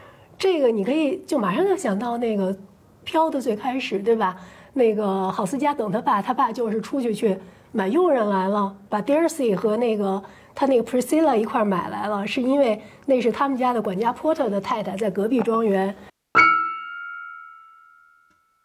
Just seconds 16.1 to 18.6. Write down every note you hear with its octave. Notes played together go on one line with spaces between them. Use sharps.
E6 F6 C#7